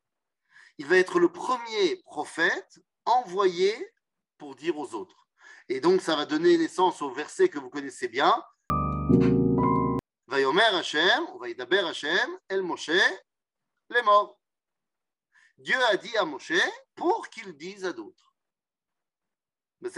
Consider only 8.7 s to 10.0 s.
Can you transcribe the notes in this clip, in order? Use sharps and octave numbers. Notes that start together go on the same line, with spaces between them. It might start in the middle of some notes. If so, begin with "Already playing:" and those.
Already playing: D2 D3 G3 B3 D6 D#6
C3 D#3 F#3 A#3 C#4
B5
C6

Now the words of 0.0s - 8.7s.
Il va être le premier prophète envoyé pour dire aux autres. Et donc, ça va donner naissance au verset que vous connaissez bien.